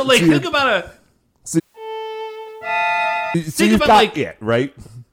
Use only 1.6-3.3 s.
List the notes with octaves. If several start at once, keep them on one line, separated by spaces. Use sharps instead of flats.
A4
E5 F5 A5 D#6